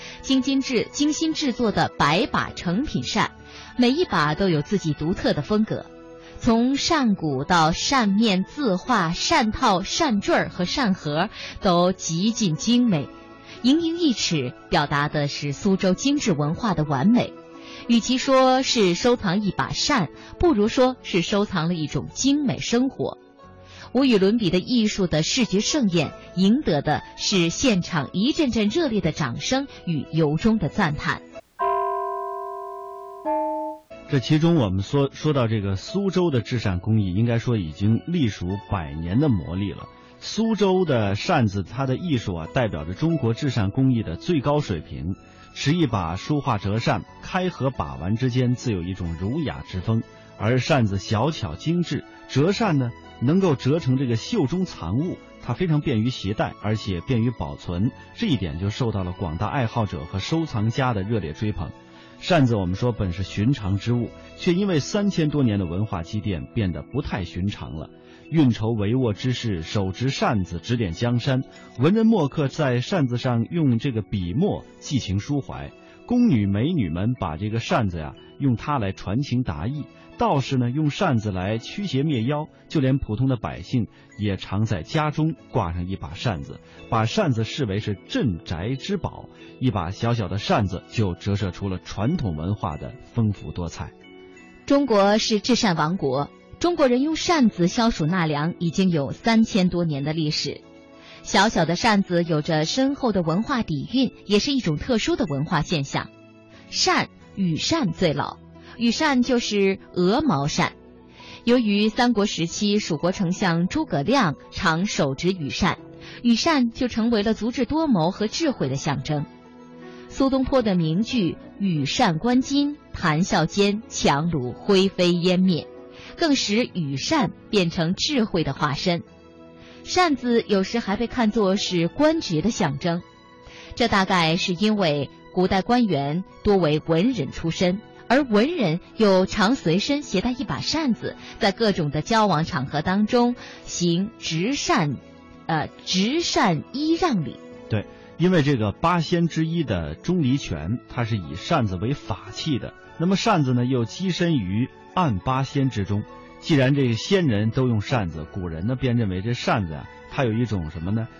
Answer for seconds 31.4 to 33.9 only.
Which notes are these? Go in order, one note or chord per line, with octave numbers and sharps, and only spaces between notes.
G4 E5 F5 B5 C6 G6
D#4 D#5 A5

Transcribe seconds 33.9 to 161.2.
这其中，我们说说到这个苏州的制扇工艺，应该说已经隶属百年的磨砺了。苏州的扇子，它的艺术啊，代表着中国制扇工艺的最高水平。持一把书画折扇，开合把玩之间，自有一种儒雅之风。而扇子小巧精致，折扇呢能够折成这个袖中藏物，它非常便于携带，而且便于保存，这一点就受到了广大爱好者和收藏家的热烈追捧。扇子，我们说本是寻常之物，却因为三千多年的文化积淀，变得不太寻常了。运筹帷幄之势手执扇子指点江山，文人墨客在扇子上用这个笔墨寄情抒怀，宫女美女们把这个扇子呀用它来传情达意。道士呢，用扇子来驱邪灭妖；就连普通的百姓，也常在家中挂上一把扇子，把扇子视为是镇宅之宝。一把小小的扇子，就折射出了传统文化的丰富多彩。中国是制扇王国，中国人用扇子消暑纳凉，已经有三千多年的历史。小小的扇子有着深厚的文化底蕴，也是一种特殊的文化现象。扇，羽扇最老。羽扇就是鹅毛扇，由于三国时期蜀国丞相诸葛亮常手执羽扇，羽扇就成为了足智多谋和智慧的象征。苏东坡的名句“羽扇纶巾，谈笑间，樯橹灰飞烟灭”，更使羽扇变成智慧的化身。扇子有时还被看作是官职的象征，这大概是因为古代官员多为文人出身。而文人又常随身携带一把扇子，在各种的交往场合当中行执扇，呃，执扇揖让礼。对，因为这个八仙之一的钟离权，他是以扇子为法器的。那么扇子呢，又跻身于暗八仙之中。既然这个仙人都用扇子，古人呢便认为这扇子啊，它有一种什么呢？